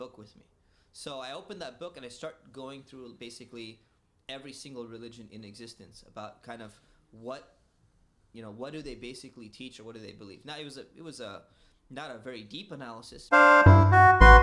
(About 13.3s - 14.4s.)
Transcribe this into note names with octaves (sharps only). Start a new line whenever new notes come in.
D4 C5 F5
G2 E4
F#4
A1 F#4 B4 C6